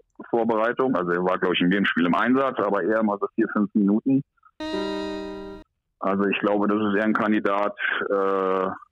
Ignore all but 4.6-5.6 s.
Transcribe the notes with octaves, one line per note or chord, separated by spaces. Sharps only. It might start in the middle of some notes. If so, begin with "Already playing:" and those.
Already playing: D#4
G3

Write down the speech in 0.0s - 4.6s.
Vorbereitung. Also er war, glaube ich, in jedem Spiel im Einsatz, aber eher mal so vier, fünf Minuten.